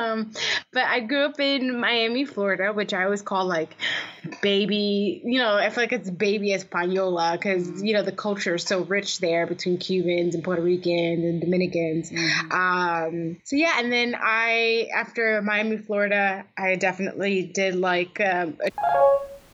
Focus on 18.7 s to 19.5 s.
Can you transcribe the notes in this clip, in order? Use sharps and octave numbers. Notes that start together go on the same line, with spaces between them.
G#5
F5
G#5
C#5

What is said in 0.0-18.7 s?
Um, but I grew up in Miami, Florida, which I always call like baby. You know, I feel like it's baby Española because mm-hmm. you know the culture is so rich there between Cubans and Puerto Ricans and Dominicans. Mm-hmm. Um, so yeah, and then I after Miami, Florida, I definitely did like um, a